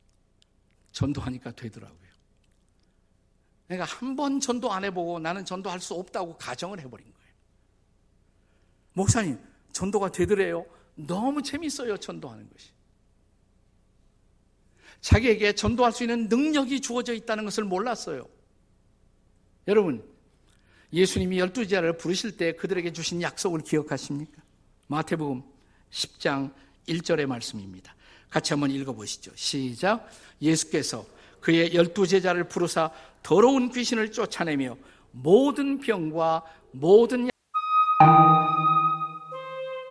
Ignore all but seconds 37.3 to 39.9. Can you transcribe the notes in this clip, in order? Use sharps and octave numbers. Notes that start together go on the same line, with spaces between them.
D#6
D#3 E3 G5 D#6
C5